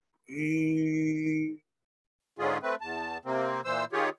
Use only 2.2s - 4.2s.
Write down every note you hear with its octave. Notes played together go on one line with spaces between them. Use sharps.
G#2 D3 G#3 C#4 F4 G#4
A3 C4 B4
E2 A5
C3 A#3 C4
A#2 E3 C5 E6
D#3 F4 G4 G#4 C#5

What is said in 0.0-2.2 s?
eh,